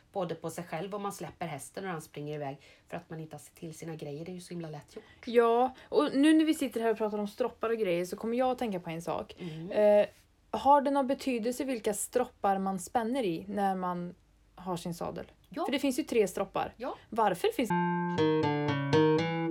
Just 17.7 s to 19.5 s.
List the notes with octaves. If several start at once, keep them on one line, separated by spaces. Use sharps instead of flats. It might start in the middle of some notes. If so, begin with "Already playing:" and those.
Already playing: F3
D#3
D3
C#3
D#3
E3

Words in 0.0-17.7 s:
både på sig själv om man släpper hästen när han springer iväg för att man inte har sett till sina grejer. Det är ju så himla lätt gjort. Ja, och nu när vi sitter här och pratar om stroppar och grejer så kommer jag att tänka på en sak. Mm. Eh, har det någon betydelse vilka stroppar man spänner i när man har sin sadel? Ja. För det finns ju tre stroppar. Ja. Varför finns